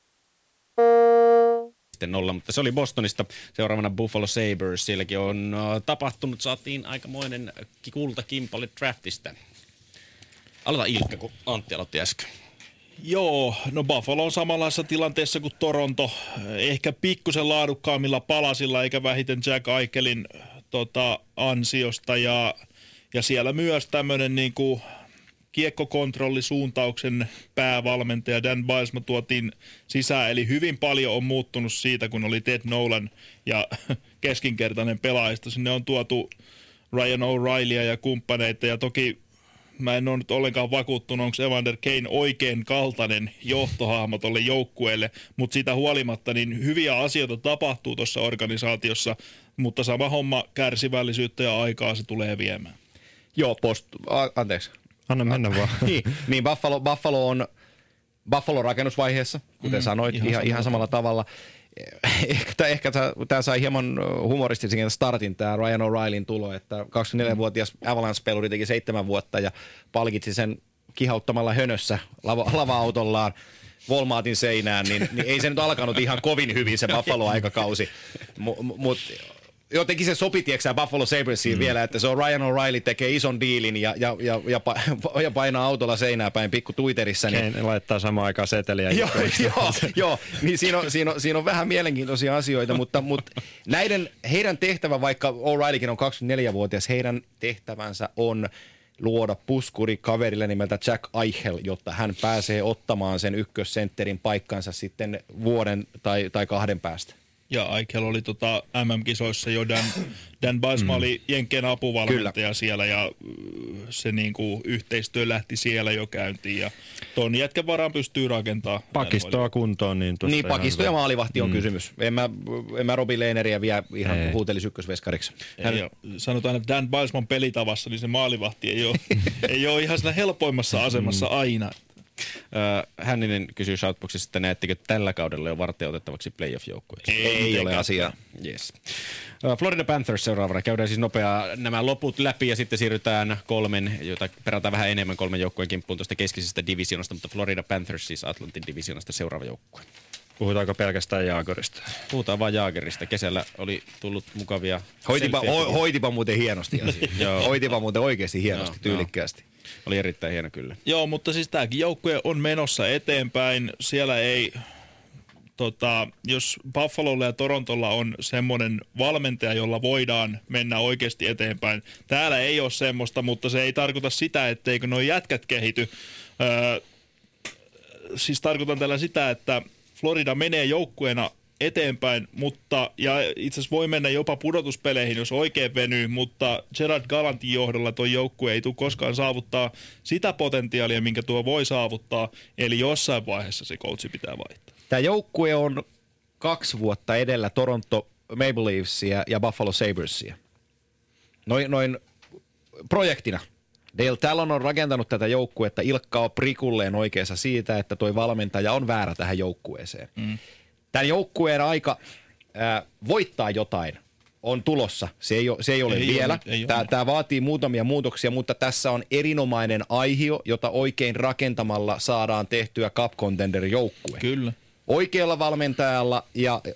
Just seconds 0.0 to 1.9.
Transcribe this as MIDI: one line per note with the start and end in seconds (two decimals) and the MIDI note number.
0.78 1.63 58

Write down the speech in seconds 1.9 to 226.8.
2.0, mutta se oli Bostonista. Seuraavana Buffalo Sabres. Sielläkin on uh, tapahtunut, saatiin aikamoinen kultakimpale draftista. Aloita Ilkka, kun Antti aloitti äsken. Joo, no Buffalo on samanlaisessa tilanteessa kuin Toronto. Ehkä pikkusen laadukkaammilla palasilla, eikä vähiten Jack Aikelin tota, ansiosta. Ja, ja siellä myös tämmöinen niin kiekkokontrollisuuntauksen päävalmentaja Dan Bilesma tuotiin sisään. Eli hyvin paljon on muuttunut siitä, kun oli Ted Nolan ja keskinkertainen pelaajista. Sinne on tuotu Ryan O'Reillya ja kumppaneita ja toki mä en ole nyt ollenkaan vakuuttunut, onko Evander Kane oikein kaltainen johtohahmo tolle joukkueelle, mutta siitä huolimatta niin hyviä asioita tapahtuu tuossa organisaatiossa, mutta sama homma kärsivällisyyttä ja aikaa se tulee viemään. Joo, post, a, anteeksi. Anna mennä vaan. niin, niin Buffalo, Buffalo on Buffalo rakennusvaiheessa, kuten mm, sanoit, ihan, ihan, ihan samalla tavalla. Ehkä, tää- ehkä tämä sai hieman humoristisen startin, tämä Ryan O'Reillyn tulo, että 24-vuotias Avalanche-peluri teki seitsemän vuotta ja palkitsi sen kihauttamalla hönössä lava, lava-autollaan Walmartin seinään, niin, niin ei se nyt alkanut ihan kovin hyvin se Buffalo-aikakausi. Mutta mut, jotenkin se sopi, tiedätkö Buffalo Sabresiin mm. vielä, että se on Ryan O'Reilly tekee ison diilin ja, ja, ja, ja, pa- ja painaa autolla seinää päin pikku Twitterissä. Niin, Kane laittaa samaan aikaan seteliä. joo, joo, joo, niin siinä on, siinä, on, siinä on vähän mielenkiintoisia asioita, mutta, mutta näiden, heidän tehtävä, vaikka O'Reillykin on 24-vuotias, heidän tehtävänsä on luoda puskuri kaverille nimeltä Jack Eichel, jotta hän pääsee ottamaan sen ykkössentterin paikkansa sitten vuoden tai, tai kahden päästä. Ja Aikel oli tota MM-kisoissa jo Dan, Dan Basma mm. oli Jenkkien apuvalmentaja Kyllä. siellä ja se niinku yhteistyö lähti siellä jo käyntiin ja ton jätkän varaan pystyy rakentamaan. Pakistoa kuntoon. Niin, Niin, pakisto ja maalivahti on mm. kysymys. En mä, en mä Robi Lehneriä vielä ihan Ei. huutelisi ykkösveskariksi. Hän... Ei. Sanotaan, että Dan Bilesman pelitavassa, niin se maalivahti ei ole, ei ole ihan siinä helpoimmassa asemassa aina. Hänninen kysyy Shoutboxissa, että näettekö tällä kaudella jo varteutettavaksi playoff-joukkueeksi? Ei, ei ole asiaa. Yes. Florida Panthers seuraavana. Käydään siis nopeaa nämä loput läpi ja sitten siirrytään kolmen, jota perataan vähän enemmän kolmen joukkueen kimppuun tuosta keskisestä divisionasta, mutta Florida Panthers siis Atlantin divisionasta seuraava joukkue. Puhutaanko pelkästään Jaakorista? Puhutaan vaan Jaagerista. Kesällä oli tullut mukavia Hoitipa, ho, hoitipa muuten hienosti asia. Hoitipa muuten oikeasti hienosti, tyylikkäästi. Oli erittäin hieno kyllä. Joo, mutta siis tämäkin joukkue on menossa eteenpäin. Siellä ei, tota, jos Buffalolla ja Torontolla on semmoinen valmentaja, jolla voidaan mennä oikeasti eteenpäin. Täällä ei ole semmoista, mutta se ei tarkoita sitä, etteikö nuo jätkät kehity. Öö, siis tarkoitan tällä sitä, että Florida menee joukkueena eteenpäin, mutta ja itse asiassa voi mennä jopa pudotuspeleihin, jos oikein venyy, mutta Gerard Galantin johdolla tuo joukkue ei tule koskaan saavuttaa sitä potentiaalia, minkä tuo voi saavuttaa, eli jossain vaiheessa se coachi pitää vaihtaa. Tämä joukkue on kaksi vuotta edellä Toronto Maple Leafsia ja Buffalo Sabresia. Noin, noin projektina. Dale Talon on rakentanut tätä joukkuetta. Ilkka on prikulleen oikeassa siitä, että toi valmentaja on väärä tähän joukkueeseen. Mm. Tämän joukkueen aika äh, voittaa jotain on tulossa. Se ei, ole, se ei ole Ei vielä. ole, ei ole. tämä, tämä vaatii muutamia muutoksia, mutta tässä on erinomainen aihio, jota oikein rakentamalla saadaan tehtyä Cup Contender joukkue Kyllä. oikealla valmentajalla ja